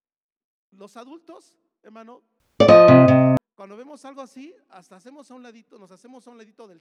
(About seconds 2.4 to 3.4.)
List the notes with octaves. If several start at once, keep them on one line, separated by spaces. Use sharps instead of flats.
D5
F3 D#5
C3
C3